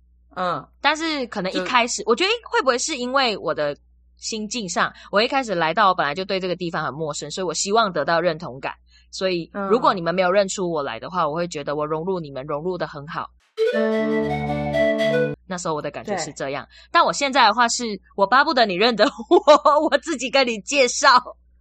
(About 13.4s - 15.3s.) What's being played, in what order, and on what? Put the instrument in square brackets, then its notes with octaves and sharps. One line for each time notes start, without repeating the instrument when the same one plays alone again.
[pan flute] A4
B4
[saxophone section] A3 [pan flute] D5
[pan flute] E5
[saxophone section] D3
[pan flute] E5
[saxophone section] D2 [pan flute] E5
[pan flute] F#5
[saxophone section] D4 [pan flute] F#5
[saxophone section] A3 [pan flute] E5
[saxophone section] D3 [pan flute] E5
[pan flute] B4